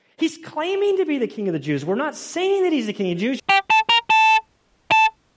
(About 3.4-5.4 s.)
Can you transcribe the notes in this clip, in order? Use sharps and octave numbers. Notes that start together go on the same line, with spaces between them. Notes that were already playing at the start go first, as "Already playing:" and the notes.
G4
A4
A#4
A4
A4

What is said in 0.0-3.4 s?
He's claiming to be the king of the Jews. We're not saying that he's the king of the Jews.